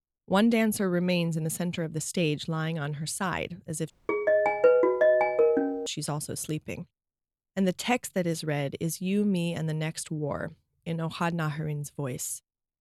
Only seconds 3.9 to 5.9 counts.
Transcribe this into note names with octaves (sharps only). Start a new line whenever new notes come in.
G#4
D#5
G#5
B4
F#4
D#5
G#5
A#4
C#4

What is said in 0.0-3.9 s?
one dancer remains in the center of the stage, lying on her side, as if